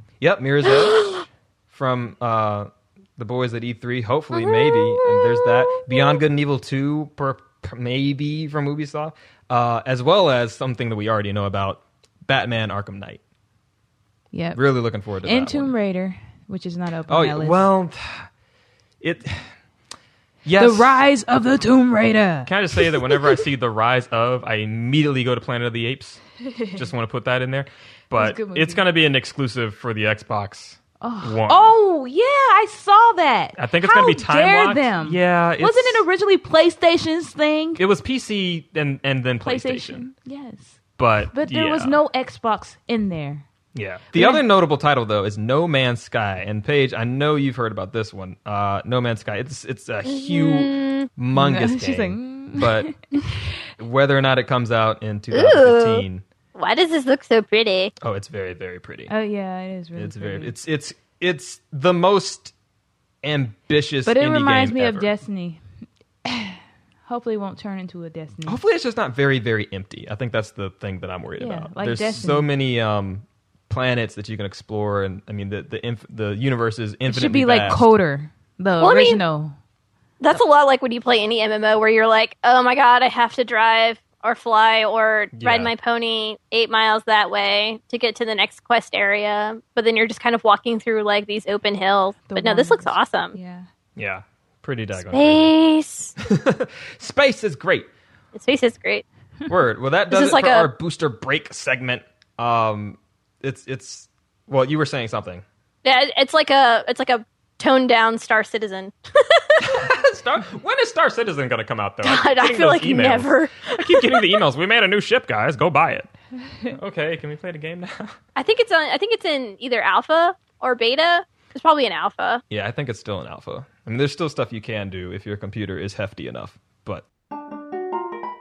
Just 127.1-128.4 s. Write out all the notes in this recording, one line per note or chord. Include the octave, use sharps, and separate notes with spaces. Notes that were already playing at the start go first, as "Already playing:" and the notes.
D4 A5
D4
F#4
F4 A#5
A#4
B5